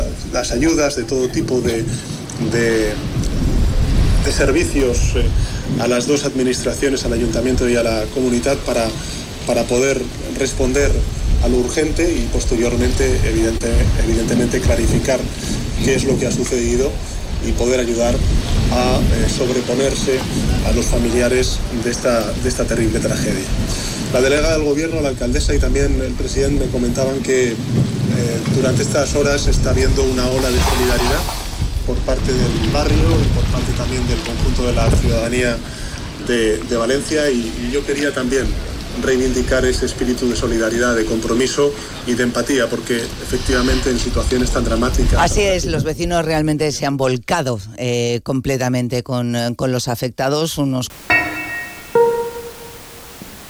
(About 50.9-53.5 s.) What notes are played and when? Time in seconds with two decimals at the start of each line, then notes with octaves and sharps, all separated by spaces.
51.10 A#6 C#7 E7
51.95 A#4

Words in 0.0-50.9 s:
las ayudas, de todo tipo de, de, servicios eh, a las dos administraciones, al ayuntamiento y a la comunidad, para, para poder responder a lo urgente y posteriormente, evidente, evidentemente, clarificar qué es lo que ha sucedido y poder ayudar a eh, sobreponerse a los familiares de esta, de esta terrible tragedia. La delegada del gobierno, la alcaldesa y también el presidente me comentaban que eh, durante estas horas está habiendo una ola de solidaridad por parte del barrio y por parte también del conjunto de la ciudadanía de, Valencia y yo quería también reivindicar ese espíritu de solidaridad, de compromiso y de empatía, porque efectivamente en situaciones tan dramáticas... Así es, los vecinos realmente se han volcado eh, completamente con, con, los afectados, unos